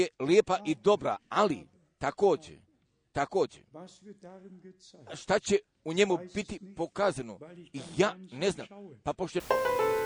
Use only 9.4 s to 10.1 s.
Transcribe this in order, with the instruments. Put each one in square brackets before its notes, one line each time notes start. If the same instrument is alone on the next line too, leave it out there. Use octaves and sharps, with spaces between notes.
[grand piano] C5
B4
A4